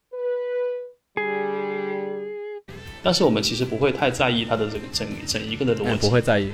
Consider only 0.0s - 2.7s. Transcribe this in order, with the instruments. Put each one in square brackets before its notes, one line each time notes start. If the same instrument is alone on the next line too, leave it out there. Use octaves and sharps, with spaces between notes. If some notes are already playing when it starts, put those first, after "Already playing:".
[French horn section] B4
[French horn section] D3 G3 [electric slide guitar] G#4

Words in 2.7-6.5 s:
但是我们其实不会太在意他的这个整整一个的逻辑，不会在意。